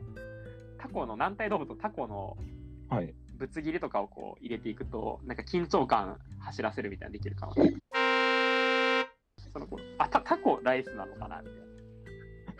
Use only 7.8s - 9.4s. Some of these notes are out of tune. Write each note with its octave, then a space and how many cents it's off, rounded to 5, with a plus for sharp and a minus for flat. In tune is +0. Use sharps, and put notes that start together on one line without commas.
C4 +0 A#4 +0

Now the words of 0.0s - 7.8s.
タコの軟体動物のタコのはい。ぶつ切りとかをこう入れていくと、なんか緊張感走らせるみたいなのできるかもしれない。